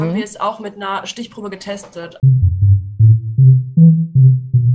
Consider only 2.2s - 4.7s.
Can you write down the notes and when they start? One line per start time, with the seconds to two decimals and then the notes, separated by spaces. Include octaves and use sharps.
2.23 C3
2.42 F#2
2.62 G2
2.99 A2
3.38 C3
3.77 E3
4.15 C3
4.54 B2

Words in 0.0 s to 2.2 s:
haben wir es auch mit einer Stichprobe getestet.